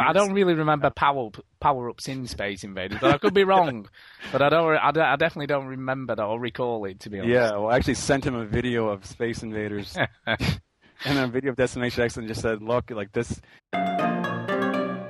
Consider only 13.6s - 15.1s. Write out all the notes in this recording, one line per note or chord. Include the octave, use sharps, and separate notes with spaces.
F#2 F5
F5
D3 F3 A#3 D#5
A#2 C#5
G3 C4 D5
C#5
B1 D5